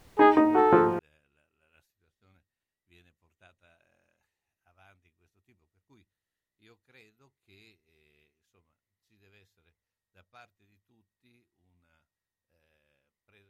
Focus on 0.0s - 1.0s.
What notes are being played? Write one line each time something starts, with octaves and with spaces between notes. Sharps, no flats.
D#4 G#4
D#4
F#4 A4
F3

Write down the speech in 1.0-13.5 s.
la, la, la, situazione viene portata avanti in questo tipo, per cui io credo che eh, insomma, ci deve essere da parte di tutti una eh, presa